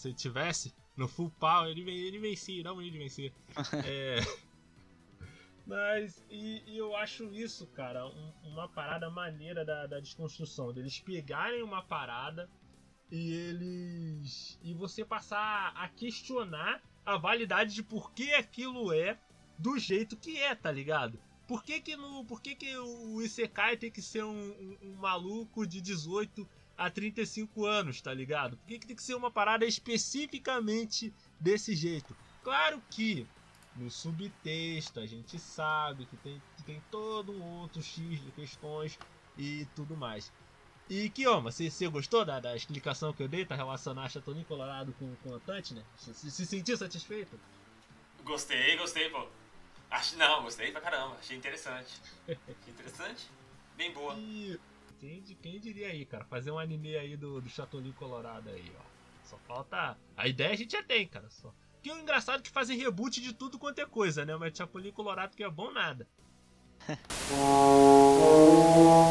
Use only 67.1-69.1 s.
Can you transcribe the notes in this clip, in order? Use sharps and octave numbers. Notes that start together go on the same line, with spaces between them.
C#3
D#3
E3
E3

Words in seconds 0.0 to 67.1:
Se ele tivesse, no full power, ele, ele vencia, dá um jeito de vencer. é. Mas, e, e eu acho isso, cara, um- uma parada maneira da, da desconstrução. Deles pegarem uma parada e eles. E você passar a questionar a validade de por que aquilo é do jeito que é, tá ligado? Por que que, no, por que, que o Isekai tem que ser um, um- um maluco de 18 a 35 anos, tá ligado? Por que, que tem que ser uma parada especificamente desse jeito? Claro que no subtexto a gente sabe que tem, que tem todo um outro X de questões e tudo mais. E Kioma, você, você gostou da, da explicação que eu dei? Tá relacionar Chatoninho Colorado com, com Antante, né? Se, se, se sentiu satisfeito? Gostei, gostei, pô. Acho, não, gostei pra caramba. Achei interessante. Achei interessante. Bem boa. E quem, quem diria aí, cara? Fazer um anime aí do, do Colorado aí, ó. Só falta. A ideia a gente já tem, cara. Só. Que o engraçado é que fazem reboot de tudo quanto é coisa, né? Mas Chapolin Colorado que é bom nada.